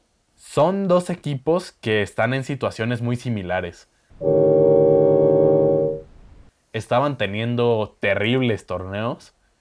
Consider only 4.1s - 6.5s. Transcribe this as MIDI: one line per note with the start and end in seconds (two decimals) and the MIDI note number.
4.23 5.98 45
4.23 5.98 50
4.23 5.98 51
4.23 5.98 67
4.23 5.98 70
4.23 5.98 73